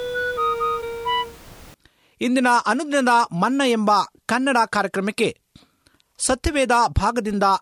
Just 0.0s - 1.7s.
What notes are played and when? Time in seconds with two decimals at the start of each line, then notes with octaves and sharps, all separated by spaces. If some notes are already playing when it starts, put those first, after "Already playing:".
Already playing: B4
0.15 F#6
0.37 A#4 D#6
0.60 D#6
0.83 A#4
1.05 B5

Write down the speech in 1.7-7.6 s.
ಇಂದಿನ ಅನುದಿನದ ಮನ್ನ ಎಂಬ ಕನ್ನಡ ಕಾರ್ಯಕ್ರಮಕ್ಕೆ ಸತ್ಯವೇದ ಭಾಗದಿಂದ